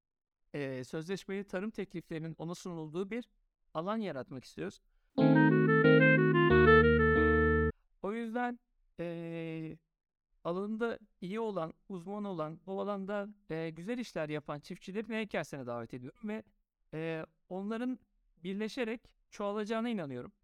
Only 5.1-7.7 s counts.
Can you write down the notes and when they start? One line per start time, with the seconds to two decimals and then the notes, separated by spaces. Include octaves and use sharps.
5.18 D#3 A3 C4 C#4
5.35 D#4
5.50 F#4
5.67 A4
5.84 D#3 A3 C4 A#4
6.00 C5
6.18 F#4
6.33 F4
6.50 D#2 D#3 A#3 F#4
6.66 A4
6.83 A#4
6.99 A4
7.16 D#2 D#3 A#3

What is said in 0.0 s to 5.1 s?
e, sözleşmeli tarım tekliflerinin ona sunulduğu bir alan yaratmak istiyoruz.